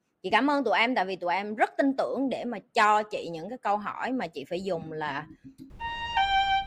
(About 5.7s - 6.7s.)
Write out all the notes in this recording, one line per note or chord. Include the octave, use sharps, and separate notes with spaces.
A#5
G5